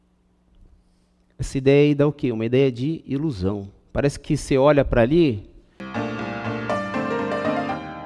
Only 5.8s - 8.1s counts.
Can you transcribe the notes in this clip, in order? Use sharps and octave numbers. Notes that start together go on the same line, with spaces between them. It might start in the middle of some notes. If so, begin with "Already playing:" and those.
Already playing: C2
A#2 A3 D4
C2
A#2 A3 D4
G2 D5
D3 A3 C4 C5
A#4
G2 C5
D5
D3 A3 C4 D#5
F5
D#2 G5